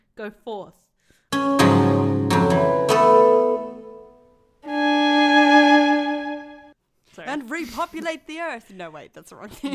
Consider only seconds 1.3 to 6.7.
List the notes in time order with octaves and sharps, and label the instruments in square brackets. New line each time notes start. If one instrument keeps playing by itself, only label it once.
[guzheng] C#4
G#2 C#3 F3 F#3 G#3
F2 F#3
E3
A3 B3 A4
[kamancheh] D4 G#5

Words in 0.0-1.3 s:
Go forth.